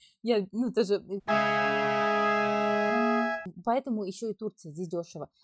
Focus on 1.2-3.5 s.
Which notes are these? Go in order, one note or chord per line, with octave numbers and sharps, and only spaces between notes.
G#3 G#4 E5 F5 G#5
A#3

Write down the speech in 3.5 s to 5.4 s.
поэтому еще и Турция здесь дешево.